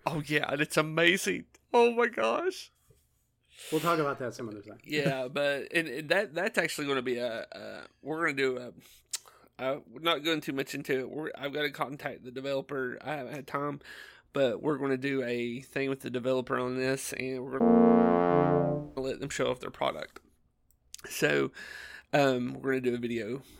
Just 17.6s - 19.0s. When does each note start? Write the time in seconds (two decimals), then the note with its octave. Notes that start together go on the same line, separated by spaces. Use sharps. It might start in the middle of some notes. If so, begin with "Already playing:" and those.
Already playing: F2 A#3
18.31 D3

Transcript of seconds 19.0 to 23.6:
to let them show off their product. So, um, we're going to do a video